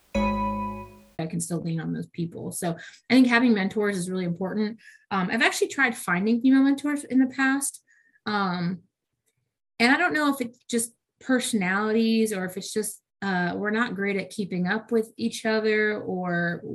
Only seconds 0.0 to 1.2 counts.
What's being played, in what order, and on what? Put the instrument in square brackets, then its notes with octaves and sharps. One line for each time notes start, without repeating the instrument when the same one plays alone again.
[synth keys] G#1 G#3 C#5 B5 D#7